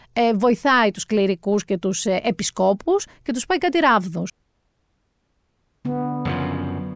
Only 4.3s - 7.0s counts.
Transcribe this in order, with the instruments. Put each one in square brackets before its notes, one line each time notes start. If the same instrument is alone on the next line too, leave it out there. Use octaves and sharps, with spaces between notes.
[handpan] D3 B3
[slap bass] F#2 C#3 F3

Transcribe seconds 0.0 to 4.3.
ε, βοηθάει τους κληρικούς και τους ε, επισκόπους και τους πάει κάτι ράβδου.